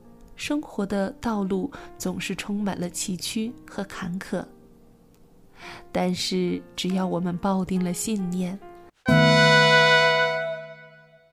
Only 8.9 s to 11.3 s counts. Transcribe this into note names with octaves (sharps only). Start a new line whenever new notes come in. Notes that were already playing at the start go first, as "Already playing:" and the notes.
D#3 A3 B3 B4 E5 F#5